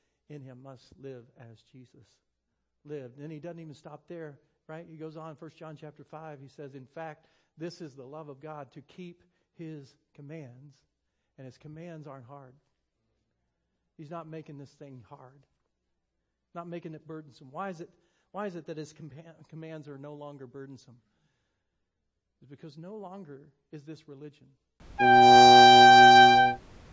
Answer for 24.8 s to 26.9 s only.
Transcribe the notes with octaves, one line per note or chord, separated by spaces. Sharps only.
B2 G5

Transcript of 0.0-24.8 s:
in him must live as Jesus lived. And he doesn't even stop there, right? He goes on, 1 John chapter 5, he says, In fact, this is the love of God to keep his commands, and his commands aren't hard. He's not making this thing hard, not making it burdensome. Why is it, why is it that his com- commands are no longer burdensome? It's because no longer is this religion.